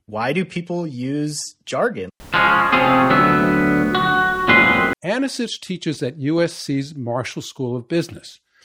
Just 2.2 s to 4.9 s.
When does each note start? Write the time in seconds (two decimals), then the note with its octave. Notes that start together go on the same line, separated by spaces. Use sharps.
2.34 F3 G#3 C#4
2.73 C3 F3 A3 C4 C#4 G#4
3.10 D2 F#3 B3 E5
3.95 F#4
4.48 F#2 A#2 G#3 C4 B4 C6